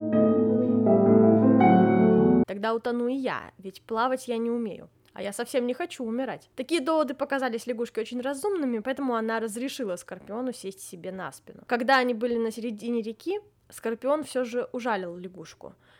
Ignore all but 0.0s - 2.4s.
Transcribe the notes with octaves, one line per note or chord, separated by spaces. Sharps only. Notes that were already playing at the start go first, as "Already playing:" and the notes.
Already playing: A2 D#4 D#5
A2 D#5
A2
B3
A2
G3 E5
A2
E4
C4
F#3 F#5
F#3
A3
E2